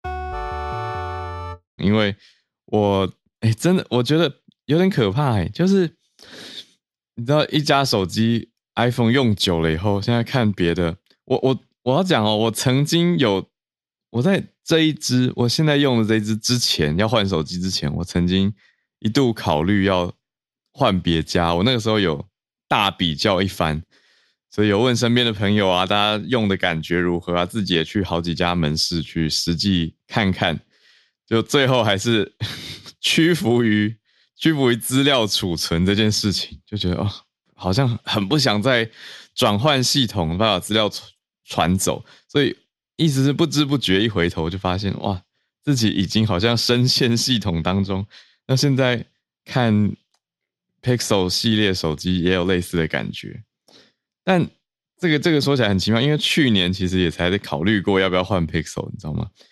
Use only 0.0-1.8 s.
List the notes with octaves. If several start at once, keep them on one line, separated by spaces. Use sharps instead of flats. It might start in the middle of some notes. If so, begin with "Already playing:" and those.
D2 F#4
G#1 A4 D5
D2
A2
F2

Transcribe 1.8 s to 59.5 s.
因为我哎，真的我觉得有点可怕哎，就是 你知道，一家手机 iPhone 用久了以后，现在看别的，我我我要讲哦，我曾经有 我在这一支我现在用的这一支之前要换手机之前，我曾经一度考虑要换别家，我那个时候有。大比较一番，所以有问身边的朋友啊，大家用的感觉如何啊？自己也去好几家门市去实际看看，就最后还是屈服于屈服于资料储存这件事情，就觉得哦，好像很不想再转换系统，把资料传传走，所以意思是不知不觉一回头就发现哇，自己已经好像深陷系统当中。那现在看。Pixel 系列手机也有类似的感觉，但 这个这个说起来很奇妙，因为去年其实也才在考虑过要不要换 Pixel，你知道吗？